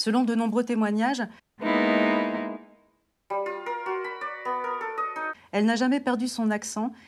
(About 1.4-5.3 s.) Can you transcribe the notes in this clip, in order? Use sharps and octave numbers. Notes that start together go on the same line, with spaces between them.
G#3 A#3 B3 D#4 E4
G3
F4
A#4
F#4
B5
D5
B3
A#4
A4
D#5
D#4